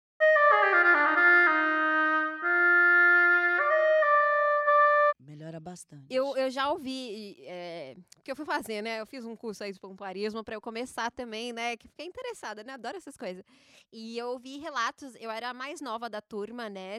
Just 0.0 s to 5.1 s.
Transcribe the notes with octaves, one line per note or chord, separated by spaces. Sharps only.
D#5
D5
G#4
G4
F4
F4
D4
D#4
F4
D#4
F4
D5
D#5
D5
D5